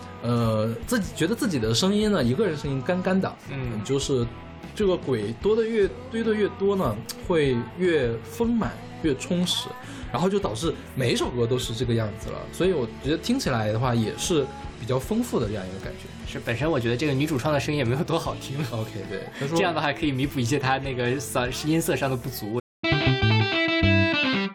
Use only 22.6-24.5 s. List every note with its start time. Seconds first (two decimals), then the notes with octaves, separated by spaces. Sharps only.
22.84 E4
22.92 D3 G4
23.01 E4
23.06 C3 G4
23.22 A2 G4
23.31 A4
23.41 G4
23.52 E4
23.68 E4
23.83 G2 E4
24.13 D4
24.23 C4
24.34 G3